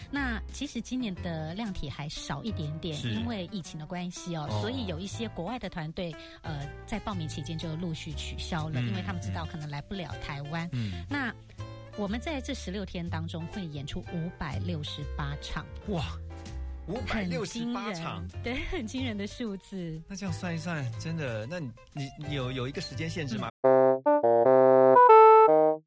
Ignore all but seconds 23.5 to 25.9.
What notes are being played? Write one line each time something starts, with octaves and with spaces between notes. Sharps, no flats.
C3
D4
A#2
C3
B4
A4
D#3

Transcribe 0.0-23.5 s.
那其实今年的量体还少一点点，因为疫情的关系哦，哦。所以有一些国外的团队，呃，在报名期间就陆续取消了，嗯因为他们知道可能来不了台湾。嗯，那我们在这十六天当中会演出五百六十八场，哇，五百很六十八场。，对，很惊人的数字。那这样算一算，真的，那你你你有有一个时间限制吗？